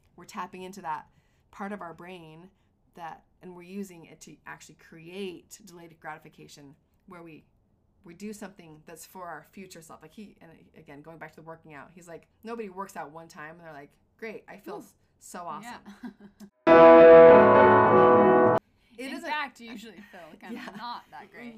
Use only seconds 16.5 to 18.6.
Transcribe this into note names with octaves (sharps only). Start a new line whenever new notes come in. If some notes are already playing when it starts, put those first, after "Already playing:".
E3 B3 E4
E3 B3 E4
A2 G#3 C#4 F#4 A4
A2 G#3 C#4 F#4 A4
G#2 E3 B3 F#4
G#2 E3 B3 F#4
B2 A3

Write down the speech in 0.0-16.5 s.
we're tapping into that part of our brain that and we're using it to actually create delayed gratification where we we do something that's for our future self like he and again going back to the working out he's like nobody works out one time and they're like great i feel s- so awesome Yeah.